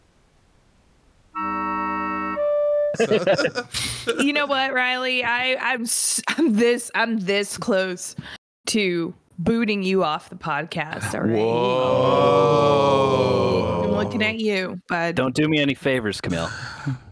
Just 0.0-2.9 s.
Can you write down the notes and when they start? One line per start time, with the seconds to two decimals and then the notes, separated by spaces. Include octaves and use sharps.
1.36 E2 G3 D#4 A#5 C#6 E6
2.36 D5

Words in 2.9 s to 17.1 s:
So. you know what, Riley? I I'm s- I'm this I'm this close to booting you off the podcast. All right. I'm looking at you, but Don't do me any favors, Camille.